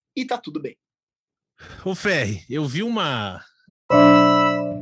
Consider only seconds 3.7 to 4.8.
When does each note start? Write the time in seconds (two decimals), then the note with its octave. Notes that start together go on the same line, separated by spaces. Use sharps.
3.90 B2 F#3 D4 C5 D5 E5 B5 E6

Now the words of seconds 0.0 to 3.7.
e tá tudo bem. O Ferri, eu vi uma.